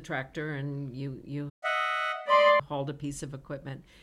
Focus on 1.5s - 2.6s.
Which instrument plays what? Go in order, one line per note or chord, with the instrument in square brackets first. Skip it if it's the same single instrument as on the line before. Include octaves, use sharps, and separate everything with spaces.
[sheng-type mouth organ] D#5 E5 F#5
[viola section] D5 C6 [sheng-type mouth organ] D#5 B5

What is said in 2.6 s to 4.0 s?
hauled a piece of equipment.